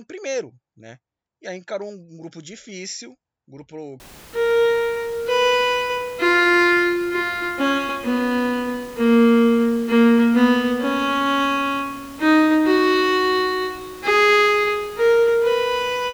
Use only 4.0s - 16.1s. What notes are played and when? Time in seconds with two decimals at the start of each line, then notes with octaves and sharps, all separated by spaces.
4.34 A#4
5.27 B4
6.19 F4
7.12 F4
7.58 C#4
8.05 B3
8.97 A#3
9.89 A#3
10.35 B3
10.81 C#4
12.20 D#4
12.66 F#4
14.04 G#4
14.97 A#4
15.43 B4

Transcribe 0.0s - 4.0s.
em primeiro, né? E aí encarou um grupo difícil, um grupo